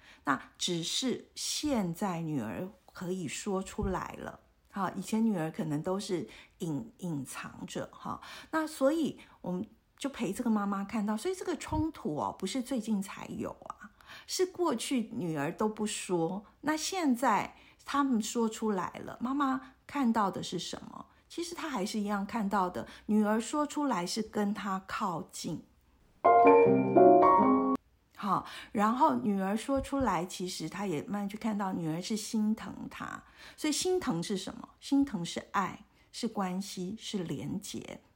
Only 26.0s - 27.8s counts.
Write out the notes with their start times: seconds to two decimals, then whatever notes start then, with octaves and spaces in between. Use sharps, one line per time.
26.25 A#4 F5 C6
26.44 C#4 A#4 A5 D7
26.65 C3 G3
26.95 D#4 F4 F#4 C#5 E5 F5
27.22 A#5 C6 C#6
27.38 G#3 C4 C#6